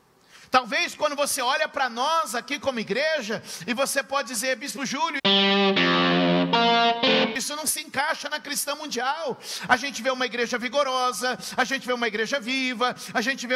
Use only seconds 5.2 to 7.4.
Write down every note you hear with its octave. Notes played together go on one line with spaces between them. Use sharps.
G3
F2
A#4 F5
A3 C4